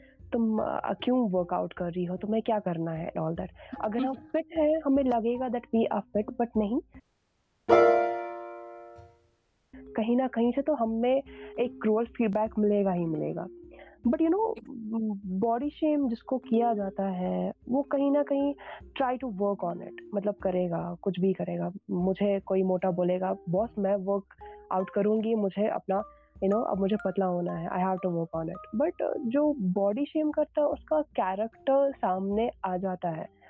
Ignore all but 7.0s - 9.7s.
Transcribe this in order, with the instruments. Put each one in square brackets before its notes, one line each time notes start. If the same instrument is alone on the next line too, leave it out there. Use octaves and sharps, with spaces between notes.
[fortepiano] F4 A#4 D5 E5 F5